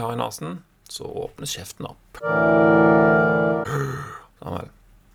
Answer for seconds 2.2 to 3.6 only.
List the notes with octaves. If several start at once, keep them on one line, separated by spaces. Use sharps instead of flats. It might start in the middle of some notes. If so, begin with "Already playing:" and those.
D2 A2 D3 E3 A#4 D5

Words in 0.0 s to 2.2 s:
jeg har i nesen, så åpnes kjeften opp.